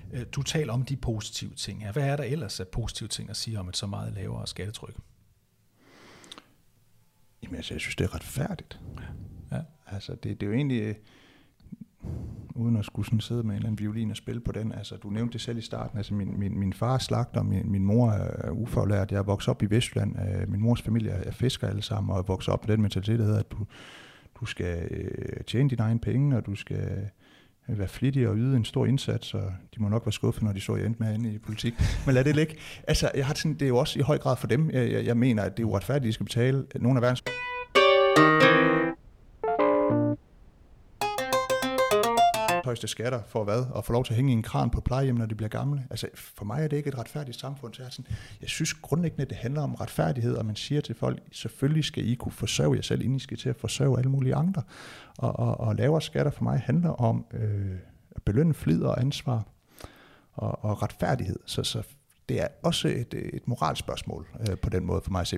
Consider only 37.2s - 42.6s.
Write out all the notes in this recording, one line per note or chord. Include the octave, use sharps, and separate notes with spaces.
B4
G4 C#5 D5
D#3
E3 C4
A4 F5
D4 G#4 C5 D5 B5 C6
A#2 D4
G#4
C4
C5
C5
C4
C5
G#3
A#3
F5
A3
F3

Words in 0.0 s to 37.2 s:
Du taler om de positive ting her. Hvad er der ellers af positive ting at sige om et så meget lavere skattetryk? Jamen altså, jeg synes, det er retfærdigt. Ja. Altså, det, det er jo egentlig, øh, uden at skulle sådan sidde med en eller anden violin og spille på den, altså du nævnte det selv i starten, altså min, min, min far er slagter, min, min mor er ufaglært, jeg er vokset op i Vestjylland, øh, min mors familie er fisker alle sammen, og er vokset op med den mentalitet, der hedder, at du, du skal øh, tjene dine egne penge, og du skal Øh, være flittige og yde en stor indsats, og de må nok være skuffet, når de så, jeg endte med inde i politik. Men lad det ligge. Altså, jeg har sådan, det er jo også i høj grad for dem. Jeg, jeg, jeg mener, at det er uretfærdigt, at de skal betale nogle af verdens